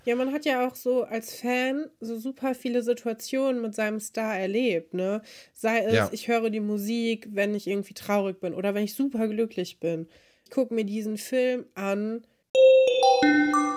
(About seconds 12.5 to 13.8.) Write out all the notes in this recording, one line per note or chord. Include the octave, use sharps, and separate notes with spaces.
C5
B4
G5
D4
D6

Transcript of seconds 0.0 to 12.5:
Ja, man hat ja auch so als Fan so super viele Situationen mit seinem Star erlebt, ne? Sei es, ja. ich höre die Musik, wenn ich irgendwie traurig bin oder wenn ich super glücklich bin. Ich gucke mir diesen Film an,